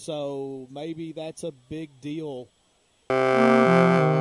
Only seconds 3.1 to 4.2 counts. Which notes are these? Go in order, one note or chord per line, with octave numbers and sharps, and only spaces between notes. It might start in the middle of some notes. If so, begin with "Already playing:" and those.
Already playing: C3
A#3
F3
D#3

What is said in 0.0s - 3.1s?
So maybe that's a big deal.